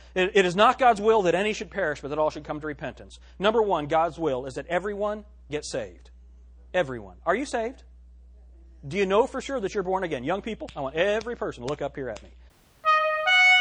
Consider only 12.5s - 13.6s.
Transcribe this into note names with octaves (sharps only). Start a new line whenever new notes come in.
D#5
F#5